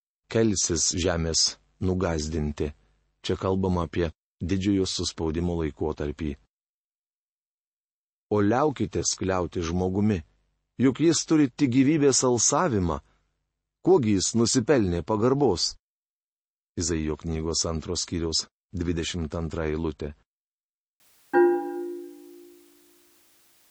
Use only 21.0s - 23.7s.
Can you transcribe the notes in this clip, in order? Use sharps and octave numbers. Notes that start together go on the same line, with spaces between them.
D4 F4 B4